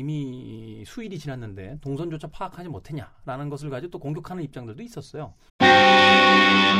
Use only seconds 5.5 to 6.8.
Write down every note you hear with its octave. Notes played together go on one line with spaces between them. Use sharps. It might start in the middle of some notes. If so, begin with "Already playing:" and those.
G2 C4 F#4 G5 A#6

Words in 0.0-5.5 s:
이미 수일이 지났는데 동선조차 파악하지 못했냐라는 것을 가지고 또 공격하는 입장들도 있었어요.